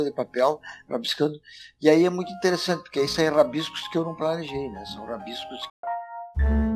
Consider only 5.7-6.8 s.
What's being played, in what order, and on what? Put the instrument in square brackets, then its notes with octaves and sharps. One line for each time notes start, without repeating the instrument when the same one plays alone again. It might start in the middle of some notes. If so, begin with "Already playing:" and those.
[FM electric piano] F5 A#5
[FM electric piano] C#2 A6 [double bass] G#2 A3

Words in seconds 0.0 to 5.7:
de papel, rabiscando. E aí é muito interessante, porque aí saem rabiscos que eu não planejei, né? São rabiscos